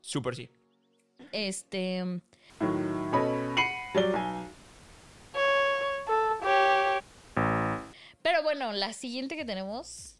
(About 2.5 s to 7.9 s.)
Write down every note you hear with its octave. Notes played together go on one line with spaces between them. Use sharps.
A2 D#3 F#3
B2 C#4 A4 C#5 D#5 B5
F#5 B5 C7 C#7 D#7 F#7
F#3 G3 D5 G7
B1 G#5
C#5
A4
G4 C#5
A1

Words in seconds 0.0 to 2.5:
Súper sí. Este...